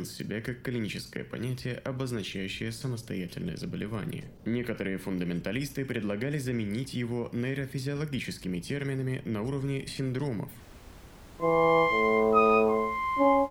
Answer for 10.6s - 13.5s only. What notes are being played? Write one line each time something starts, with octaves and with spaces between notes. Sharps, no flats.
E3 C6
A2
D#6
C6
C#4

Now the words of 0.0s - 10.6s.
себя как клиническое понятие, обозначающее самостоятельное заболевание. Некоторые фундаменталисты предлагали заменить его нейрофизиологическими терминами на уровне синдромов.